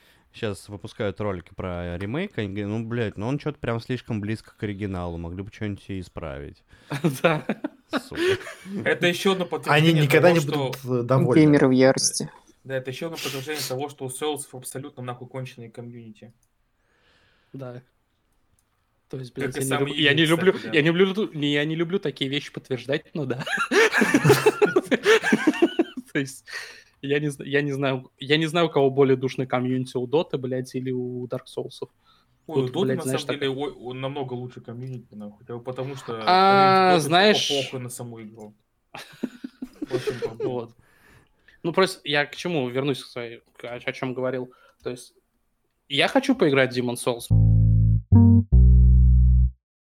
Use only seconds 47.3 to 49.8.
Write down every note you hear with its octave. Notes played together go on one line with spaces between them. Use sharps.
A1
G2 A#3
B1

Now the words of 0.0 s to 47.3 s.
сейчас выпускают ролики про ремейк, они говорят, ну, блядь, ну он что-то прям слишком близко к оригиналу, могли бы что-нибудь исправить. Да. Сука. Это еще одно Они подтверждение никогда того, не что- будут э, довольны. Геймеры в ярости. Да, это еще одно подтверждение того, что у Souls абсолютно нахуй конченые комьюнити. Да. То есть, и я, не, люб- я не люблю, я не люблю, не, я не люблю такие вещи подтверждать, но да. То есть, я не, я не знаю, я не знаю, у кого более душный комьюнити, у Доты, блядь, или у Dark Souls. Ой, Тут, Dota, блядь, на знаешь, самом деле ой, он намного лучше комьюнити, нахуй. Да, Потому что А, Dota знаешь- похуй на саму игру. Очень. Вот. Ну, просто я к чему вернусь к своей, о чем говорил. То есть, я хочу поиграть в Demon's Souls.